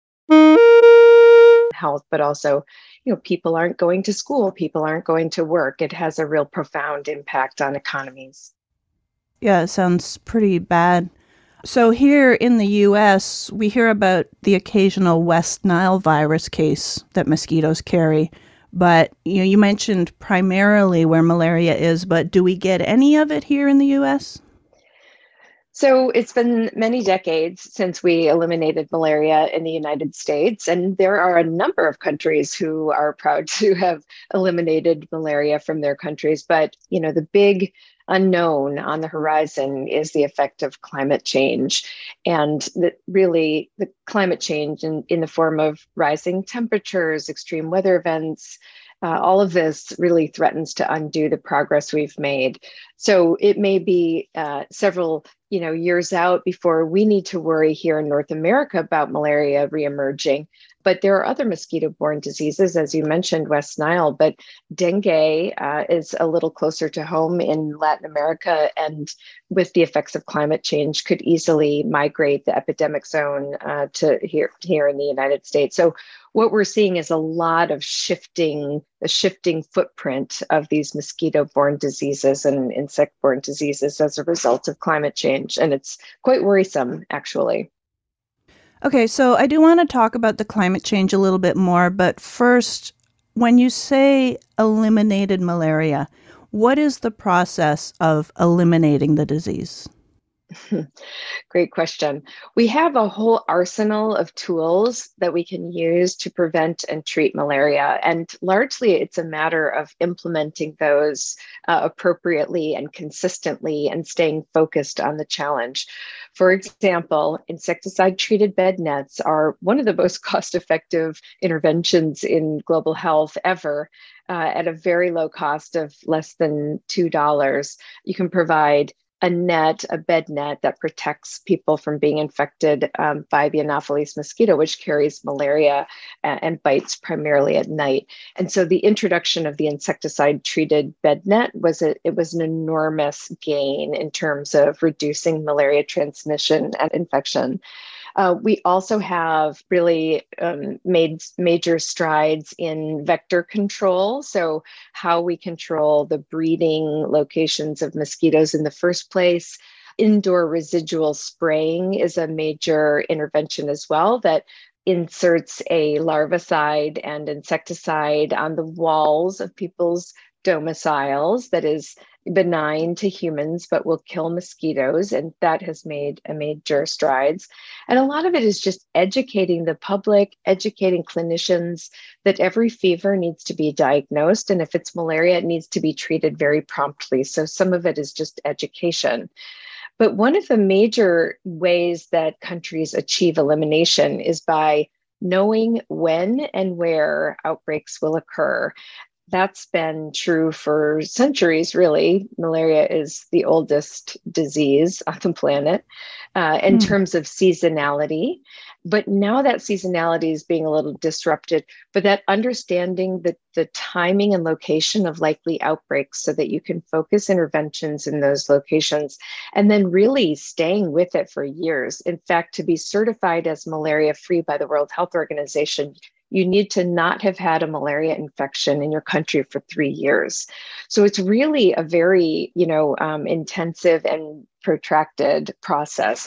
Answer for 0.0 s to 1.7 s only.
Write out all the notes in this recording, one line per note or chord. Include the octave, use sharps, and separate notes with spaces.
D#4
A#4
A#4